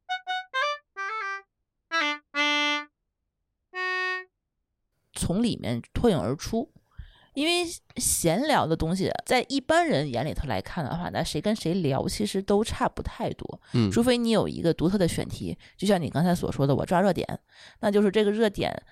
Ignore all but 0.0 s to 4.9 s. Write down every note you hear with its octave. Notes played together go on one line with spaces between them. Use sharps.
F#5
F#5
C5
D5
G4
A4
G4
E4
D4
D4
F#4